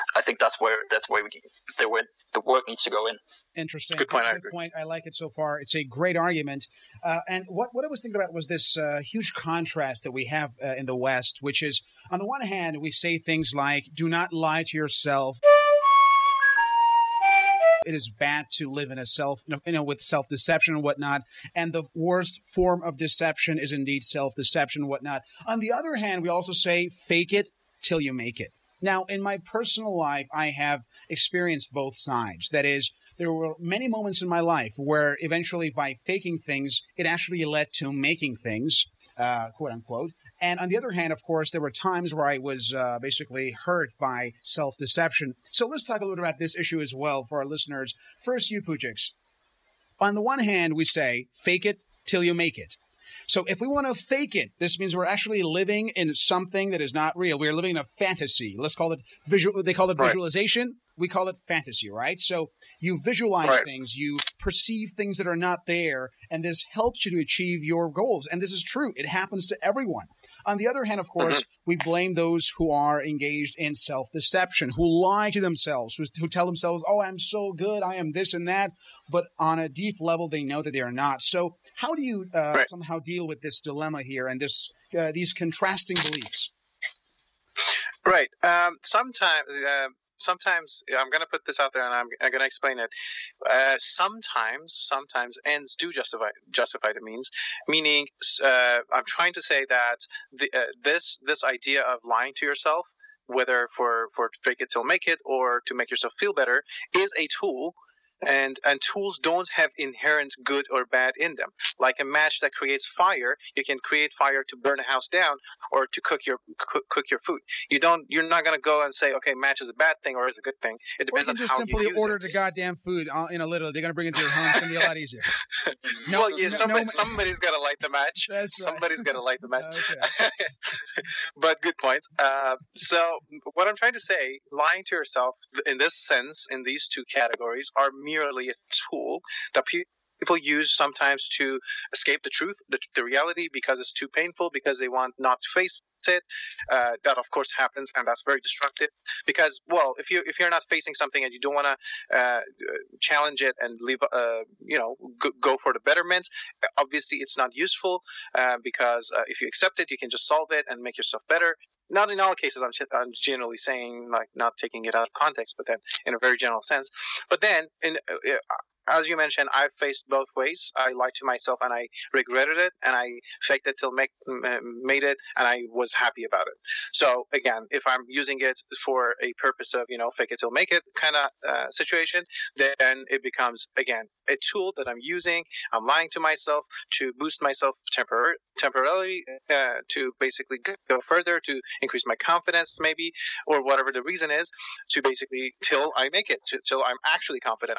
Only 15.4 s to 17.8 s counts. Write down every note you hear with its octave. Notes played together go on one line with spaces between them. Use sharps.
D5
C#6
G#6
A#5
G5
E5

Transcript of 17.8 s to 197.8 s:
It is bad to live in a self you know with self deception and whatnot." And the worst form of deception is indeed self deception and whatnot. On the other hand, we also say "Fake it till you make it." Now, in my personal life, I have experienced both sides. That is, there were many moments in my life where eventually by faking things, it actually led to making things, uh, quote unquote. And on the other hand, of course, there were times where I was uh, basically hurt by self deception. So let's talk a little bit about this issue as well for our listeners. First, you, Pujix. On the one hand, we say, fake it till you make it. So if we want to fake it, this means we're actually living in something that is not real. We are living in a fantasy. Let's call it visual. They call it visualization. Right. We call it fantasy, right? So you visualize right. things, you perceive things that are not there, and this helps you to achieve your goals. And this is true. It happens to everyone. On the other hand, of course, mm-hmm. we blame those who are engaged in self deception, who lie to themselves, who, who tell themselves, oh, I'm so good, I am this and that. But on a deep level, they know that they are not. So how do you uh, right. somehow deal with this dilemma here and this uh, these contrasting beliefs? Right. Um, sometimes, uh, sometimes I'm going to put this out there, and I'm, I'm going to explain it. Uh, sometimes, sometimes ends do justify justify the means. Meaning, uh, I'm trying to say that the, uh, this this idea of lying to yourself, whether for for fake it till make it or to make yourself feel better, is a tool and and tools don't have inherent good or bad in them. Like a match that creates fire you can create fire to burn a house down or to cook your cook, cook your food. You don't you're not going to go and say okay match is a bad thing or is a good thing. It depends on how simply you use order it. the goddamn food in a little. They're going to bring it to your home. It's going to be a lot easier. No, well yeah, somebody, no, somebody's got to light the match. That's somebody's right. got to light the match. But good point. Uh, so what i'm trying to say lying to yourself in this sense in these two categories are merely a tool that people use sometimes to escape the truth, the, the reality, because it's too painful, because they want not to face it. Uh, that of course happens, and that's very destructive. Because well, if you if you're not facing something and you don't want to uh, challenge it and leave, uh, you know, go, go, for the betterment, obviously it's not useful. Uh, because uh, if you accept it, you can just solve it and make yourself better not in all cases I'm, I'm generally saying like not taking it out of context but then in a very general sense. But then in uh, as you mentioned, I've faced both ways. I lied to myself and I regretted it, and I faked it till make, made it, and I was happy about it. So again, if I'm using it for a purpose of you know fake it till make it kind of uh, situation, then it becomes again a tool that I'm using. I'm lying to myself to boost myself tempor- temporarily, uh, to basically go further, to increase my confidence, maybe, or whatever the reason is, to basically till I make it, to, till I'm actually confident.